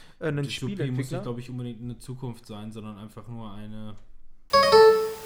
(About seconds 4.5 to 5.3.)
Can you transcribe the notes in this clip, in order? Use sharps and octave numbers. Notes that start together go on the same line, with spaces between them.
C#5
D#5
A4